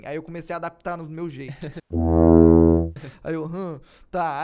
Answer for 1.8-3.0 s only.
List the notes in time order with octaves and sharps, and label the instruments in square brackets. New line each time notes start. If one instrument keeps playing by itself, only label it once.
[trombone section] E2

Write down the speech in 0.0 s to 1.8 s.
Aí eu comecei a adaptar no meu jeito.